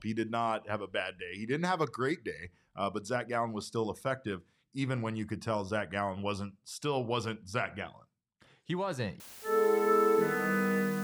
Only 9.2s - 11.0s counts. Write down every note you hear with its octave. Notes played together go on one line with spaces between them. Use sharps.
G#3 B3 E4 A4
D#3 G3 B3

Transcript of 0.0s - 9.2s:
He did not have a bad day. He didn't have a great day, uh, but Zach Gallen was still effective, even when you could tell Zach Gallen wasn't still wasn't Zach Gallen. He wasn't.